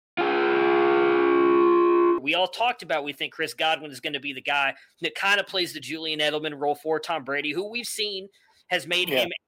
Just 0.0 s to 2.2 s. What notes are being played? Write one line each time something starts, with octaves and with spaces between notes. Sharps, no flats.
F4 G#4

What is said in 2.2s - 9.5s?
We all talked about we think Chris Godwin is going to be the guy that kind of plays the Julian Edelman role for Tom Brady, who we've seen has made Yeah. him